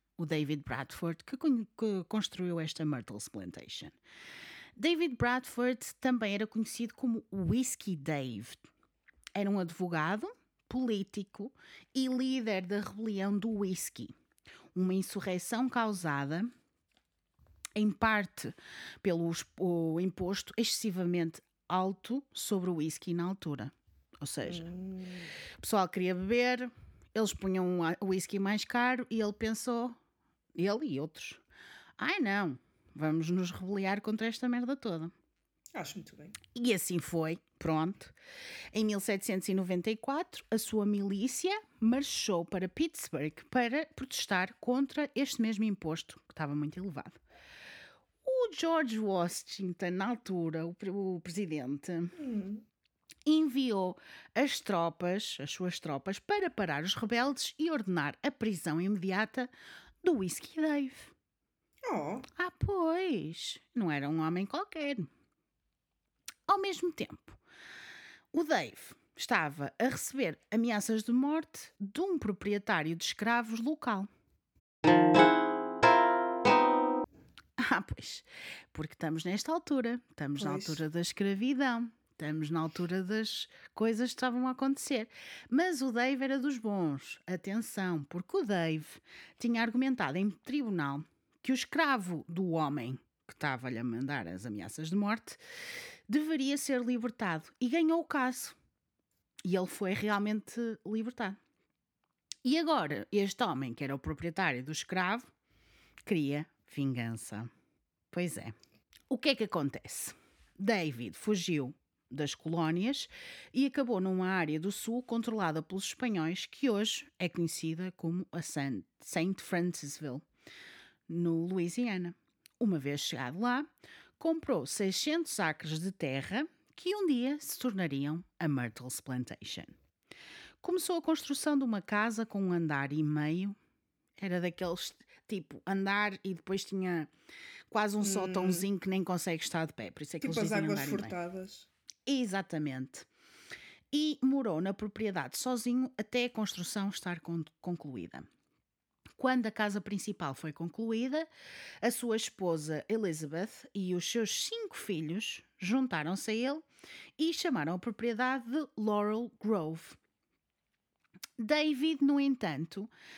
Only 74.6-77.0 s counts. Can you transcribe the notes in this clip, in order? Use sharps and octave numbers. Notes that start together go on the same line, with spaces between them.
D#3 F3
C4 E4 G#4 F#5
C4 E4 F4 A#4
B3 C4 D#4